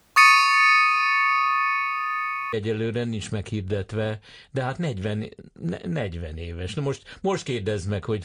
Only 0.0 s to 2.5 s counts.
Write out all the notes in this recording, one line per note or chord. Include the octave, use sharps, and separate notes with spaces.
C#6 D#6 A6 C#7 D#7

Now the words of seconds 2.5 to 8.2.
egyelőre nincs meghirdetve, de hát 40, ne- 40 éves. Na most, most kérdezd meg, hogy